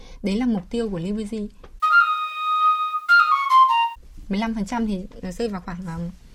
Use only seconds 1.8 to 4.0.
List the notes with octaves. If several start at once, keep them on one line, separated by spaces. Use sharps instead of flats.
D#6
F6
D#6
F6
D#6
C#6
C6
A#5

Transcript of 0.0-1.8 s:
Đấy là mục tiêu của Liberty